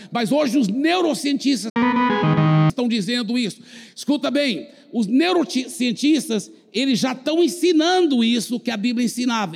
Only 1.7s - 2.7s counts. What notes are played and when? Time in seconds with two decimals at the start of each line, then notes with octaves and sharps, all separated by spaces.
1.76 A#3
1.82 B3
1.96 B3
2.10 G#3
2.23 D#3
2.37 D#3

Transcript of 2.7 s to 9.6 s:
estão dizendo isso. Escuta bem, os neurocientistas eles já estão ensinando isso que a Bíblia ensinava.